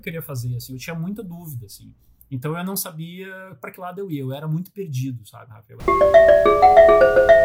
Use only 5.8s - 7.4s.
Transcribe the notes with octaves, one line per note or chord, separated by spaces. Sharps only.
G4
D5
E5
D5
G#4
F#5
E5
G#4
C5
C5
E5